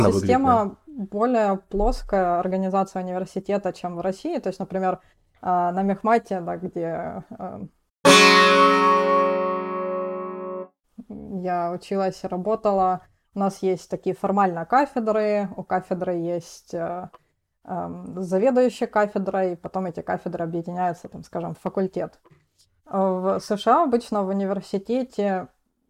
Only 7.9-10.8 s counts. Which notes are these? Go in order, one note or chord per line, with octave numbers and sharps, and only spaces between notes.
F#3 G#3 C#4